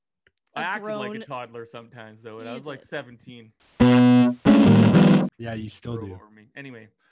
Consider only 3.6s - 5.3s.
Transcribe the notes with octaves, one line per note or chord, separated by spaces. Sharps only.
B2 B3
G#3 A3 C#4 D4
A2 D#3 G3 A#3
D#3 F3 G3 B3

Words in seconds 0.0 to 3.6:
I A acted like a toddler sometimes though, and I You was like 17.